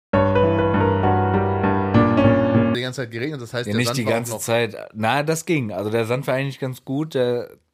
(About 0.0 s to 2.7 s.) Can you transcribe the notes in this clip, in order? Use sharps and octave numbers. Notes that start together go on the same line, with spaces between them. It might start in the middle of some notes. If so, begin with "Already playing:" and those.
G2 C#5
B4
E3
B4
G2
A#4
G2 F#4
G3
G2
A#2 D4
C#4
A#2
A#2